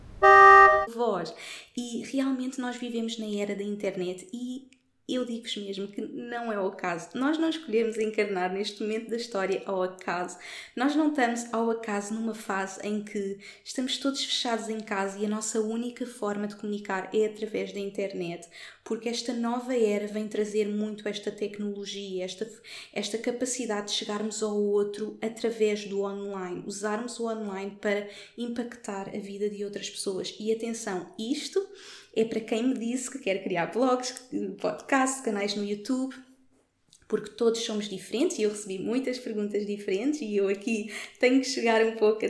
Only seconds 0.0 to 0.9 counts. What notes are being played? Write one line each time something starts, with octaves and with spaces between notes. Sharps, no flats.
G4 D#5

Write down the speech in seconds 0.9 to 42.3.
voz e realmente nós vivemos na era da internet e eu digo-vos mesmo que não é o acaso. Nós não escolhemos encarnar neste momento da história ao acaso. Nós não estamos ao acaso numa fase em que estamos todos fechados em casa e a nossa única forma de comunicar é através da internet, porque esta nova era vem trazer muito esta tecnologia, esta, esta capacidade de chegarmos ao outro através do online, usarmos o online para impactar a vida de outras pessoas. E atenção, isto é para quem me disse que quer criar blogs, podcasts, canais no YouTube, porque todos somos diferentes e eu recebi muitas perguntas diferentes e eu aqui tenho que chegar um pouco a